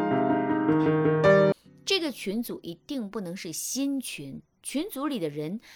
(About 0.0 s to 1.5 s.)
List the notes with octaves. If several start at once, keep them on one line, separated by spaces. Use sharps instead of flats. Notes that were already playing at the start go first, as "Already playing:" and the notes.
Already playing: F3 G#3 D#4 F5
C3
D#4
D#4
D#3
D#3
D#3
G3 D5